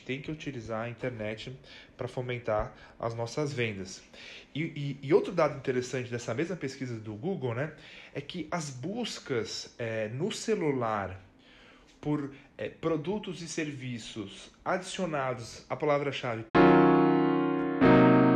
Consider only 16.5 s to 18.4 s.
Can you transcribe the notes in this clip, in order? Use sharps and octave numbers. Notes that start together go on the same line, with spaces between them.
D#3 F#3 C#4 F4
C3 F#3 A#3 D#4